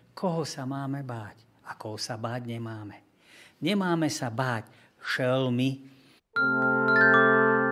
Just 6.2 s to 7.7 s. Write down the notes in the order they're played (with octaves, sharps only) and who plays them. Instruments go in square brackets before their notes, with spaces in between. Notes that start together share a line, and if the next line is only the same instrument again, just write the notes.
[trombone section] C3 A3 C4 A4 [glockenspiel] F6
[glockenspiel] F6
F6
A6
G6
D6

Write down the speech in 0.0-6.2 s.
koho sa máme báť a koho sa báť nemáme. Nemáme sa báť šelmy